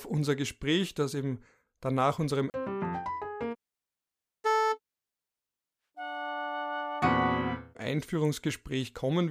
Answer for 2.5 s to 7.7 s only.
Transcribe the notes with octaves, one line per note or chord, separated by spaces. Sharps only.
C4
G3
F2
G5
B5
G#4
A#3
A4
D4 F#5
E2 A#2 C4 F#4 F#5 B5 D#6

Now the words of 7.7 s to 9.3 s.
Einführungsgespräch kommen